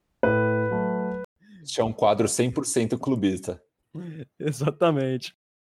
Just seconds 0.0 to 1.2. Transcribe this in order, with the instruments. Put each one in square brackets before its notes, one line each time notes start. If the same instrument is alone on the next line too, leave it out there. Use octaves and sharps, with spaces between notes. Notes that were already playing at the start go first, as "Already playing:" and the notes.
[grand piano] A2 B4
F#3 A3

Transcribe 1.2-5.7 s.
Este é um quadro 100% clubista. Exatamente.